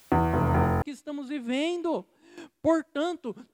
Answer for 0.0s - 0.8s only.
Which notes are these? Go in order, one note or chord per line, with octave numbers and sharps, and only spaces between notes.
E2
F1
F1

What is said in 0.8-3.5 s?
que estamos vivendo. Portanto,